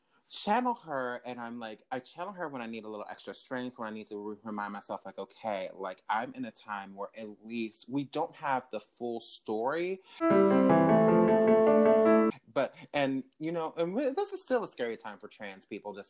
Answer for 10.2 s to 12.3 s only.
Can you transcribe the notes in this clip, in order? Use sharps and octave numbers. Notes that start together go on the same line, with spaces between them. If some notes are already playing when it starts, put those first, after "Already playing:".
Already playing: E4
G3
C4
E3
A3
F3
A3
A3
D4
A3
E4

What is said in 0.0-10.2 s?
channel her and i'm like i channel her when i need a little extra strength when i need to remind myself like okay like i'm in a time where at least we don't have the full story